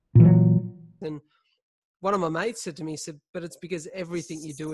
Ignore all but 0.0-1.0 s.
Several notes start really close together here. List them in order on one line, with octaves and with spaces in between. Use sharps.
A#2 E3 F#3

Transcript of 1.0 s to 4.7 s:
And one of my mates said to me he said but it's because everything you do